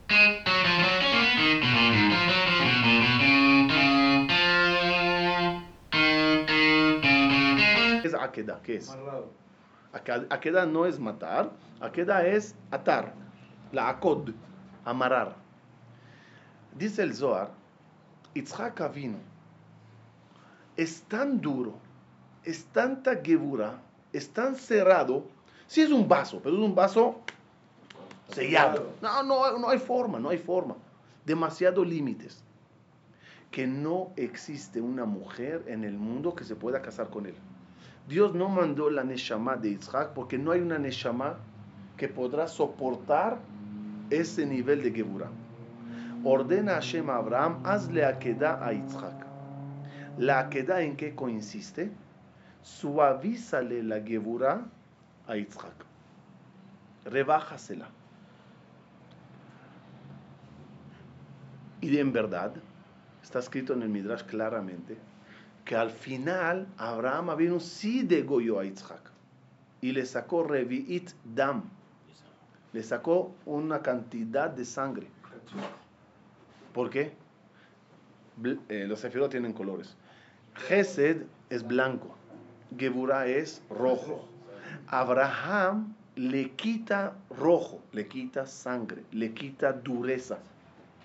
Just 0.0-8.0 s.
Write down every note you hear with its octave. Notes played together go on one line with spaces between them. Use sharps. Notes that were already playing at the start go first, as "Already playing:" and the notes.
G#3
F#3
F3
F3
F#3
C#4
A#3
B3
D#3
B2
A#2
G#2
F3
F#3
F3
C#3
B2
A#2
B2
C#3
D#3
C#3
F3
D#3
D#3
C#3
C#3
G#3
A#3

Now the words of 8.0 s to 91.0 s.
es Akedah? ¿Qué es? Amarrado. Akedah no es matar, Akedah es atar, la akod, amarrar. Dice el Zohar, Yitzhak vino, es tan duro, es tanta gebura, es tan cerrado, sí es un vaso, pero es un vaso sellado. No, no, no hay forma, no hay forma. Demasiado límites. Que no existe una mujer en el mundo que se pueda casar con él. Dios no mandó la Neshama de Yitzhak porque no hay una Neshama que podrá soportar ese nivel de Geburah. Ordena Hashem a Abraham, hazle Akedah a Yitzhak. La Akedah en qué consiste? Suavízale la Geburah a Yitzhak. Rebájasela. Y en verdad, está escrito en el Midrash claramente, que al final Abraham Avinu sí degolló a Yitzhak y le sacó Revi'it Dam, le sacó una cantidad de sangre. ¿Por qué? Eh, los sefirot tienen colores. Gesed es blanco, Geburah es rojo. Abraham le quita rojo, le quita sangre, le quita dureza